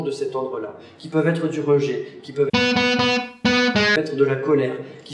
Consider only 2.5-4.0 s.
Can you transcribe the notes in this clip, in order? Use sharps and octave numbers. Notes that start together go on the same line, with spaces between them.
B3
B3
B3
B3
G#3